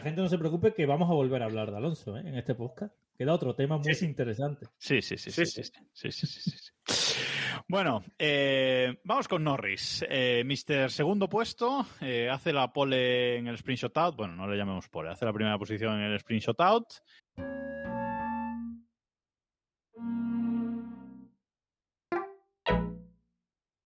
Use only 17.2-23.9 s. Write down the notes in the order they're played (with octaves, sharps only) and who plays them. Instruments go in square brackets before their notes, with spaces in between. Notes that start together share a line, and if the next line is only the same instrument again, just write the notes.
[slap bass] D#2 [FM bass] C4 [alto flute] C#5
[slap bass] B1 A#3 [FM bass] B2 [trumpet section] C#4 A5
[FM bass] D#2 [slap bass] A#3
[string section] C2 A#3
[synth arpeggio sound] F4 G4
A#1 G#3 B4 E5 A#5